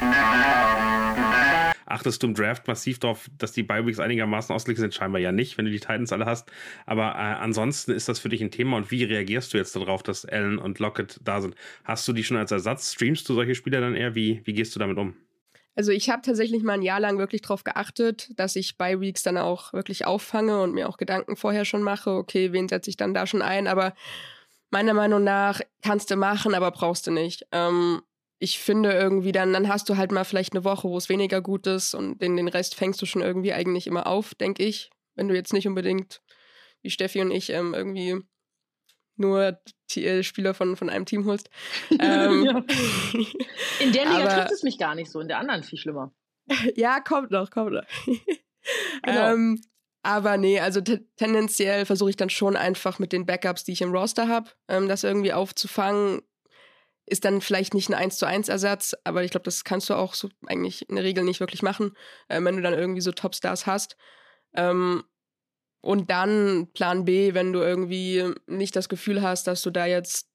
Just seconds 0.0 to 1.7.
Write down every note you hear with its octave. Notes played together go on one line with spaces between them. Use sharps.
B2
C#3
A2
B2
C#3
B2
A2
A2
B2
A2
B2
C#3
E3